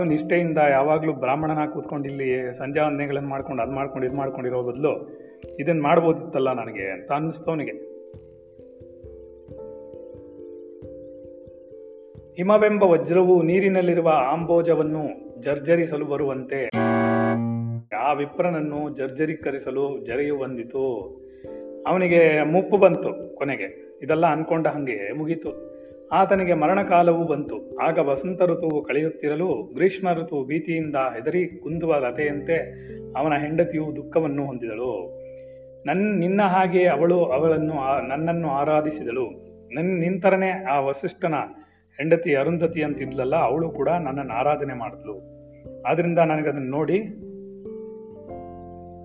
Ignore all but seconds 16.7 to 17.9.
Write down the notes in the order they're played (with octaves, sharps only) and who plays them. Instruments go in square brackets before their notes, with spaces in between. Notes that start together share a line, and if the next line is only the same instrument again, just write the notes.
[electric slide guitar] A#2 A#3 [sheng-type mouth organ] E4 G4 C#5 F#5